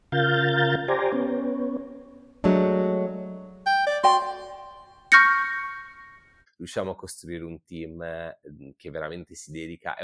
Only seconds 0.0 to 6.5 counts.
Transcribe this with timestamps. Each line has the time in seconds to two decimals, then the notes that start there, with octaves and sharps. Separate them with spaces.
0.12 C#3 F4 A#4 F5 G6 A6
0.88 G4 C5 D5 G#5 A#5
1.12 B3 C#4
2.44 F#3 G#3 A3 D4
3.66 G5
3.87 D5
4.04 F#4 D5 G5 C6
5.12 C#6 F6 G6 A#6 C#7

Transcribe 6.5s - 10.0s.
riusciamo a costruire un team che veramente si dedica, è